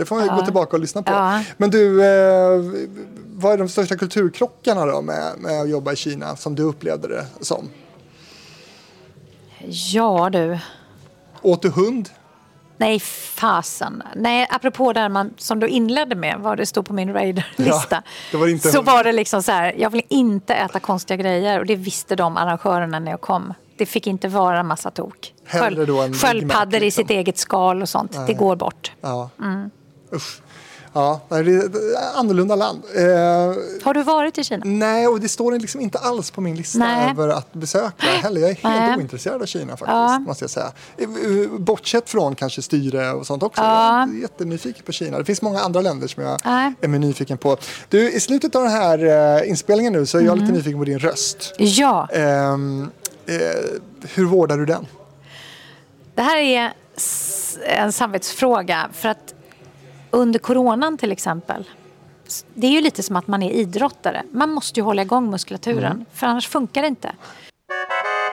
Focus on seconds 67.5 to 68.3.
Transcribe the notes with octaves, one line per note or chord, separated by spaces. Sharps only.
F#4 C#5 D5
C5 C#5 E5 F#5 A5 B5
G#4 C5 D5 D#5 F#5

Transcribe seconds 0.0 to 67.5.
Det får man ju gå tillbaka och lyssna på. Ja. Men du, eh, vad är de största kulturkrockarna då med, med att jobba i Kina som du upplevde det som? Ja du. Åt du hund? Nej, fasen. Nej, apropå där man, som du inledde med, vad det stod på min raiderlista. Ja, var så hund. var det liksom så här, jag vill inte äta konstiga grejer. Och det visste de arrangörerna när jag kom. Det fick inte vara massa tok. Sköldpaddor ryggmärg, i liksom. sitt eget skal och sånt. Det går bort. Ja. Mm. Usch. Ja, det är ett annorlunda land. Eh, Har du varit i Kina? nej, och det står liksom inte alls på min lista Nej. över att besöka heller. Jag är helt Nej. ointresserad av Kina faktiskt, Ja. måste jag säga. Eh, eh, Bortsett från kanske styre och sånt också. Ja. Jag är jättenyfiken på Kina. Det finns många andra länder som jag Nej. är nyfiken på. Du, i slutet av den här eh, inspelningen nu så är jag Mm. lite nyfiken på din röst. Ja. Ehm, eh, hur vårdar du den? Det här är en samvetsfråga. För att under coronan till exempel. Det är ju lite som att man är idrottare. Man måste ju hålla igång muskulaturen. För annars funkar det inte.